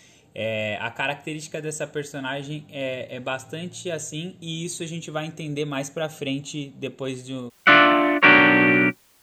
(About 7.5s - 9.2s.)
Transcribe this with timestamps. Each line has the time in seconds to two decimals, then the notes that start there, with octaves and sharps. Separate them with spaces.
7.67 D4 F4 D5 E5 F#5
8.23 B1 D4 F#4 G4 A#4 C#5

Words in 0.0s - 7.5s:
é, a característica dessa personagem é, é, bastante assim e isso a gente vai entender mais pra frente depois de